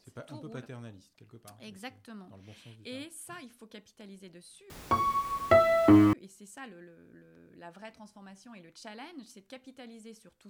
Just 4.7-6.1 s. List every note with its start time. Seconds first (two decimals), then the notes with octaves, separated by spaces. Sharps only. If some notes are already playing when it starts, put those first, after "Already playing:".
4.91 C#6
5.51 E5
5.88 G#2